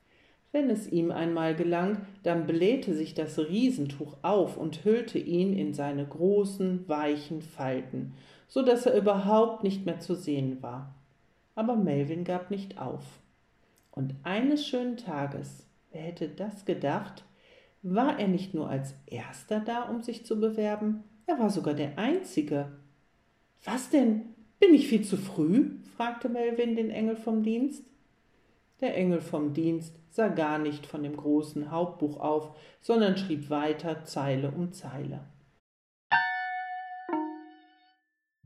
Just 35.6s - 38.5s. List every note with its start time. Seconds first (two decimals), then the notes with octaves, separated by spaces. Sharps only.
36.12 F#5 G#5 A#5 G6 A6
37.09 D#4 F4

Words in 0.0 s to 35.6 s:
Wenn es ihm einmal gelang, dann blähte sich das Riesentuch auf und hüllte ihn in seine großen, weichen Falten, so dass er überhaupt nicht mehr zu sehen war. Aber Melvin gab nicht auf. Und eines schönen Tages, wer hätte das gedacht, war er nicht nur als erster da, um sich zu bewerben, er war sogar der Einzige. Was denn? Bin ich viel zu früh? fragte Melvin den Engel vom Dienst. Der Engel vom Dienst sah gar nicht von dem großen Hauptbuch auf, sondern schrieb weiter Zeile um Zeile.